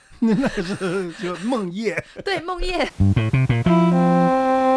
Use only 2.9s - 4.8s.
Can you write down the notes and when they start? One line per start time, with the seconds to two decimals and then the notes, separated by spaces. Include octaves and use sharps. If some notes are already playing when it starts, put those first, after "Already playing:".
3.00 G2
3.16 A2
3.33 C3
3.49 A#2
3.66 F3 E4
4.00 C4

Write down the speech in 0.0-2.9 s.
那个是就梦夜。对梦夜。